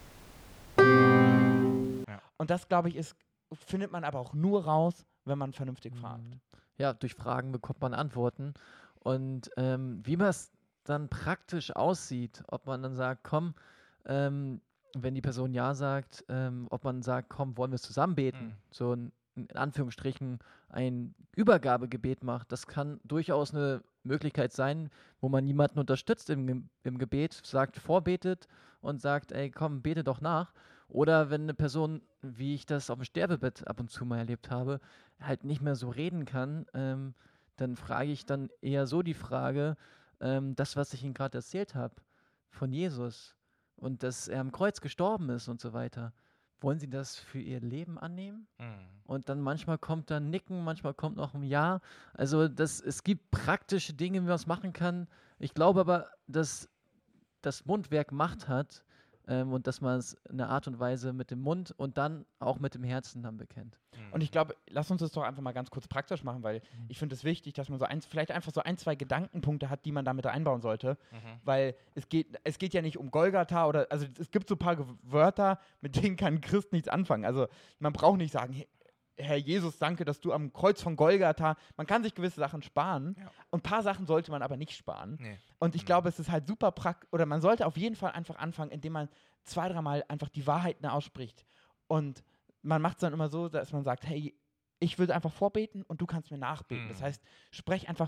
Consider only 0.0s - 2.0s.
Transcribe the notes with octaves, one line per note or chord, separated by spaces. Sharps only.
G#2 B2 C4 G4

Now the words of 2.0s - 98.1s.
Ja. Und das, glaube ich, ist, findet man aber auch nur raus, wenn man vernünftig fragt. Ja, durch Fragen bekommt man Antworten. Und ähm, wie man es dann praktisch aussieht, ob man dann sagt, komm, ähm, wenn die Person Ja sagt, ähm, ob man sagt, komm, wollen wir es zusammen beten, Mhm. so ein, in Anführungsstrichen ein Übergabegebet macht, das kann durchaus eine Möglichkeit sein, wo man jemanden unterstützt im, im Gebet, sagt, vorbetet und sagt, ey, komm, bete doch nach. Oder wenn eine Person, wie ich das auf dem Sterbebett ab und zu mal erlebt habe, halt nicht mehr so reden kann, ähm, dann frage ich dann eher so die Frage, ähm, das, was ich Ihnen gerade erzählt habe, von Jesus und dass er am Kreuz gestorben ist und so weiter. Wollen Sie das für Ihr Leben annehmen? Hm. Und dann manchmal kommt dann Nicken, manchmal kommt noch ein Ja. Also das, es gibt praktische Dinge, wie man es machen kann. Ich glaube aber, dass das Mundwerk Macht hat ähm, und dass man es in einer Art und Weise mit dem Mund und dann auch mit dem Herzen dann bekennt. Und ich glaube, lass uns das doch einfach mal ganz kurz praktisch machen, weil Mhm. ich finde es wichtig, dass man so eins, vielleicht einfach so ein, zwei Gedankenpunkte hat, die man damit einbauen sollte. Mhm. Weil es geht, es geht ja nicht um Golgatha oder, also es gibt so ein paar Wörter, mit denen kann ein Christ nichts anfangen. Also man braucht nicht sagen, "He- Herr Jesus, danke, dass du am Kreuz von Golgatha, man kann sich gewisse Sachen sparen Ja. und ein paar Sachen sollte man aber nicht sparen. Nee. Und ich Mhm. glaube, es ist halt super praktisch, oder man sollte auf jeden Fall einfach anfangen, indem man zwei, dreimal einfach die Wahrheiten ausspricht. Und man macht es dann immer so, dass man sagt, hey, ich will einfach vorbeten und du kannst mir nachbeten. Das Mhm. heißt, sprech einfach